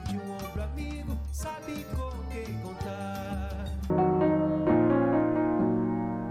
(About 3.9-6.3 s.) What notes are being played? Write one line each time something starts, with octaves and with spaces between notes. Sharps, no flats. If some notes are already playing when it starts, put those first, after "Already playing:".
Already playing: F2 D#3 F#3
F#4
D#4
A#2 F3 D#4
C#4
D#4
D#4
A#2 F#3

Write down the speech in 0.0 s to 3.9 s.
de um ombro amigo, sabe com quem contar.